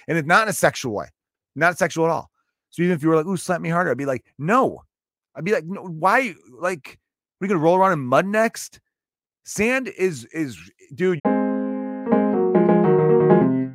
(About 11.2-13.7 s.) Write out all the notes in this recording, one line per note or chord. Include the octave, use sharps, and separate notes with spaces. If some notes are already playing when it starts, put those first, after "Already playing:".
G#3 C4
A#3
G#3 C4
F#3 A#3
F3 G#3
F3 G#3
D#3 F#3
D#3 F#3
F#3 A#3
D#3 F#3
F3 G#3
C3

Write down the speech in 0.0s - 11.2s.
And it's not in a sexual way, not sexual at all. So even if you were like, ooh, slap me harder, I'd be like, no, I'd be like, no, why? Like, we gonna roll around in mud next? Sand is is dude.